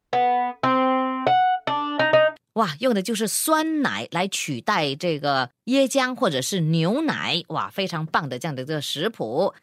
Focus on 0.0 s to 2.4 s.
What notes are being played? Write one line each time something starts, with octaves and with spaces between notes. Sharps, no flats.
B3
C4
F#5
D4
D#4
D#4